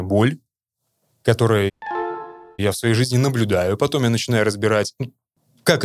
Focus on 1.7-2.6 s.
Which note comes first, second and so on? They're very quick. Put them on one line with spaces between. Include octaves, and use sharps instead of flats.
A5 G#5 F4 A4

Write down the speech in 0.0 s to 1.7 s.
боль, которую